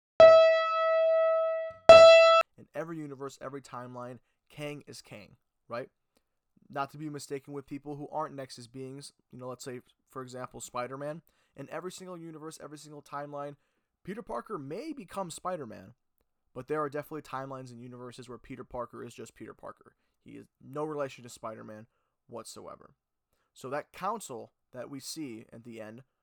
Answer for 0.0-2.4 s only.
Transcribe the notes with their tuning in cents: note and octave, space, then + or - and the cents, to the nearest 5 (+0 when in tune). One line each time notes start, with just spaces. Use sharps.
E5 -30
E5 -5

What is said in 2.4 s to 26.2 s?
In every universe, every timeline, Kang is Kang, right? Not to be mistaken with people who aren't Nexus beings. You know, let's say, for example, Spider Man. In every single universe, every single timeline, Peter Parker may become Spider Man, but there are definitely timelines and universes where Peter Parker is just Peter Parker. He is no relation to Spider Man whatsoever. So that council that we see at the end,